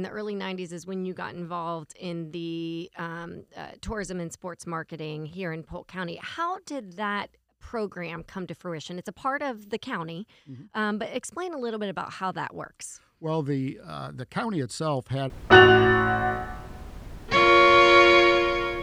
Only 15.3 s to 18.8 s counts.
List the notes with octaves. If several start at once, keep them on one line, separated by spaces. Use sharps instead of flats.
A1 F#4 F#6 A6 F7
F4 A#4 C#5